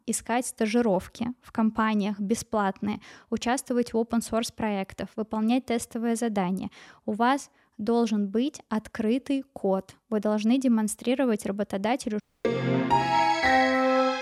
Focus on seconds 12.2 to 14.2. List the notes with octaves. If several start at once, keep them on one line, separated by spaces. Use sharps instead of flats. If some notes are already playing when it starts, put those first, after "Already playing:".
C3 F3 A#3
E4 E5 G#5 A#5 G#6 C#7
C4 G5 A#6 B6
C5 G#5 E6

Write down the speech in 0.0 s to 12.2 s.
искать стажировки в компаниях бесплатные, участвовать в open source проектах, выполнять тестовые задания. У вас должен быть открытый код. Вы должны демонстрировать работодателю,